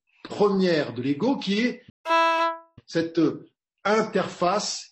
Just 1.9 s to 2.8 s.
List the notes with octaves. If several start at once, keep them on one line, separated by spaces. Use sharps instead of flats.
E4